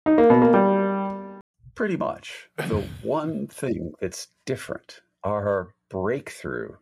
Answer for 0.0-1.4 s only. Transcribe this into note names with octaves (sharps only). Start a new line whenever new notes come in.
D#4
A#3
B2
A#3
G3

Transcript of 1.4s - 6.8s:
Pretty much. The one thing that's different are breakthrough.